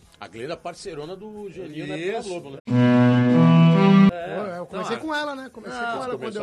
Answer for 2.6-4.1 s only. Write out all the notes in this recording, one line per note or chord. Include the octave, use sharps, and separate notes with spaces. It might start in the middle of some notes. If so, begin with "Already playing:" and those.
B2
E3
G3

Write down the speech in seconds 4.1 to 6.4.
é. Pô, eu comecei Então, com ela, né? Comecei Não, com ela quando eu.